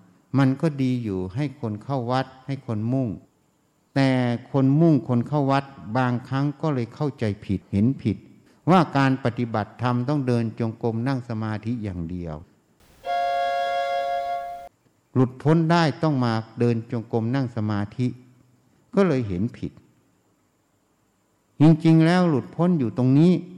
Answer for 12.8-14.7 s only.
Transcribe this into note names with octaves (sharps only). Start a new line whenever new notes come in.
C#5 F5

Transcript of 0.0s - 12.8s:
มันก็ดีอยู่ให้คนเข้าวัดให้คนมุ่งแต่คนมุ่งคนเข้าวัดบางครั้งก็เลยเข้าใจผิดเห็นผิดว่าการปฏิบัติธรรมต้องเดินจงกรมนั่งสมาธิอย่างเดียว